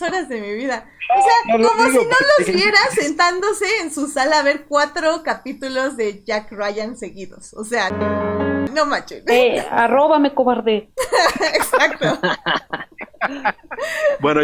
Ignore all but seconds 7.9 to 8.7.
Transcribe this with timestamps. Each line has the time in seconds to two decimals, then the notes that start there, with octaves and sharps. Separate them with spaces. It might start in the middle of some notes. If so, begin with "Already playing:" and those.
Already playing: F#2 G#3
8.01 G#3
8.21 F#2
8.40 C#4